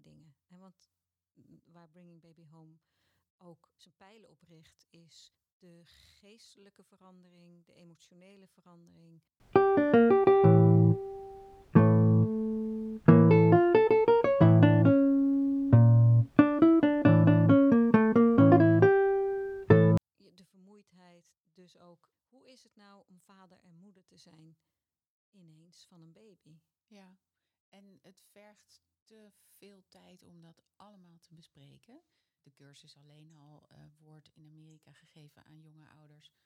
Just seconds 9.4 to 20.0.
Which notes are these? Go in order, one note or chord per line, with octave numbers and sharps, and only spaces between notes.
G4
D4
A#3
G4
G4
A2 E3
A2 E3 A3
A2 E3 A#3
A4
F4
A4
A4
A#4
C#5
A2 E3 E4
D4
C#4
A#2
D4
E4
D4
A2 E3 D4
D4
C#4
A#3
A3
A#3
A2 E3 C#4
F4
E4
G4
A2 E3 A4